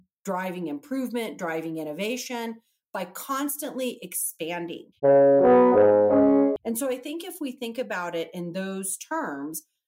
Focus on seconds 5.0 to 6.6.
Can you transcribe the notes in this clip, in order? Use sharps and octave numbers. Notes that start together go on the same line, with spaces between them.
C#3
F#3 B3
G#2
G#3 C#4 G#4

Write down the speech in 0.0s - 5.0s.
driving improvement, driving innovation? by constantly expanding.